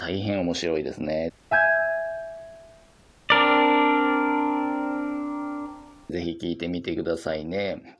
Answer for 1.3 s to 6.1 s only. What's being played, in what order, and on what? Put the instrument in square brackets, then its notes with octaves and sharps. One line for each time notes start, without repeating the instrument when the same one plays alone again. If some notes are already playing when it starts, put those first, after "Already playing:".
[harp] E5 G#5 G6 G#6
[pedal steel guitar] C4 D4 A#4 D5